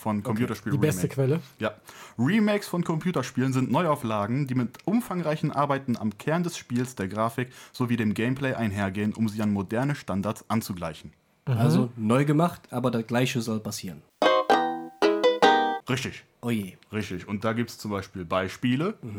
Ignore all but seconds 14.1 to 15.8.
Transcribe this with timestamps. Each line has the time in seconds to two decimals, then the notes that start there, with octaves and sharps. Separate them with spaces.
14.22 D#4 F#4 C5
14.50 E3 F3 B3 G5 A#5
15.02 G#3 E4 D#5
15.24 B4
15.42 G#3 B3 D#4 G4 A#4 A#5